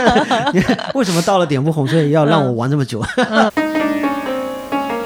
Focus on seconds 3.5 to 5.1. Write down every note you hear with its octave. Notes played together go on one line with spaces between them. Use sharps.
D#4
D#4
D4
C#4
C4
C#4
A#3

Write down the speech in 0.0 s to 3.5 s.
为什么到了点不哄睡，要让我玩这么久？